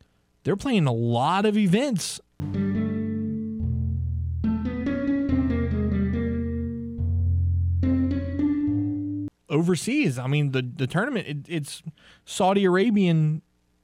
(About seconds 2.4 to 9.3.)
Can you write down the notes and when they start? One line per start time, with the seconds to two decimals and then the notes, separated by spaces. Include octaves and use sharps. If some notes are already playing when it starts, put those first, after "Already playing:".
Already playing: G2 D3
2.54 G3
2.75 A3
3.59 E2 B2
4.44 A3
4.65 B3
4.86 C#4
5.07 C#4
5.28 E2 C3 C4
5.50 A#3
5.71 G#3
5.92 G3
6.13 A#3
6.98 F2 C3
7.83 C4
8.11 C#4
8.39 D4
8.67 G#2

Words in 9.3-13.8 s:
overseas. I mean, the the tournament it, it's Saudi Arabian,